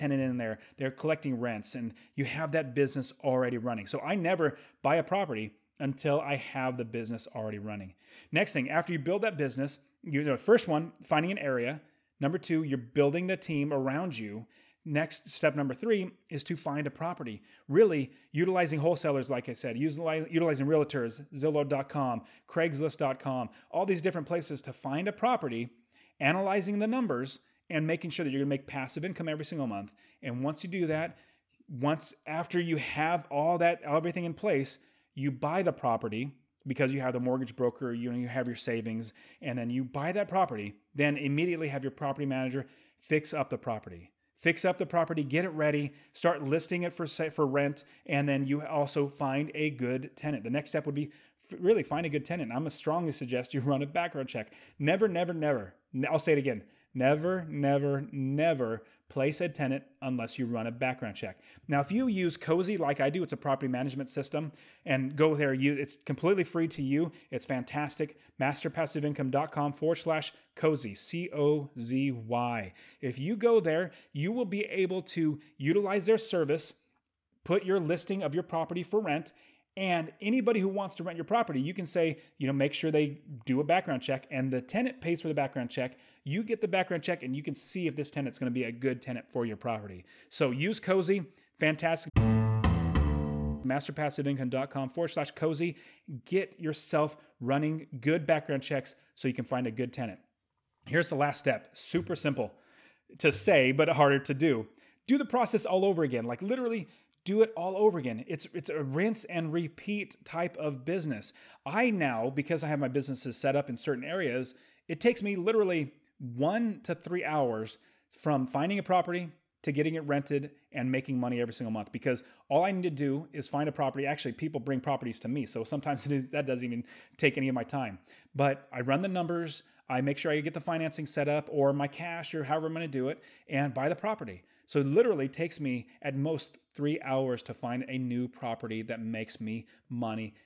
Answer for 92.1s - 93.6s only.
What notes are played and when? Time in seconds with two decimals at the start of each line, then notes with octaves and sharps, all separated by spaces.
92.16 A2
92.64 E2
92.95 D2